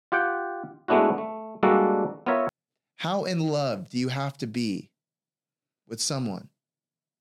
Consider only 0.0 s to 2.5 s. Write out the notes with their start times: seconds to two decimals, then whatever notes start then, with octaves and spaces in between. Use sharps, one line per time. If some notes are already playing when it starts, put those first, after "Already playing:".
0.12 F4 G4 F#5 G5
0.88 G#3 A3 B3 D4 E4 F#4
1.18 A3
1.63 G3 G#3 A#3 D4 F#4 A4
2.26 B3 F4 A#4 C#5 E5